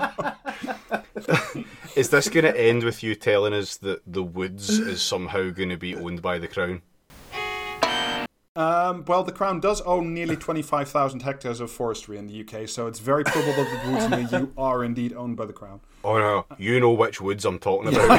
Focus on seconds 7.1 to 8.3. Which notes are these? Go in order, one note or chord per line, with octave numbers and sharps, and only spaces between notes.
F#4 G#4
B2 A#3 D4 E4 F#5 G6